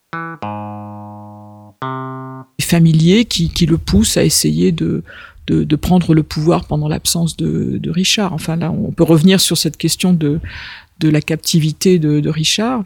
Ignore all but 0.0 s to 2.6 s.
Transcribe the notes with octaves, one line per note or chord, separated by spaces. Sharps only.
E3
G#2
C3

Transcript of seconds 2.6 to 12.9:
familiers qui, qui le poussent à essayer de, de, de prendre le pouvoir pendant l'absence de, de, Richard. Enfin là, on peut revenir sur cette question de, de la captivité de, de Richard.